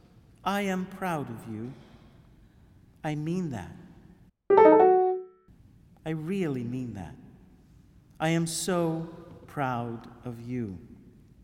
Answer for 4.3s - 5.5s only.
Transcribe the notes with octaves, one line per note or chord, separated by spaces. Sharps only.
G4
A4
D#4
A4
F#4